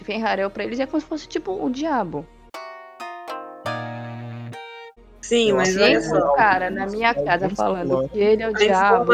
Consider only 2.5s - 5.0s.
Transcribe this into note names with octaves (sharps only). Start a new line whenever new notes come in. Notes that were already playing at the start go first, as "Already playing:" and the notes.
C3 F#4
F4 A#5 D#6
D#3 C4
A#2 D#4 D5 F5 F#5 G#5
A#4 G5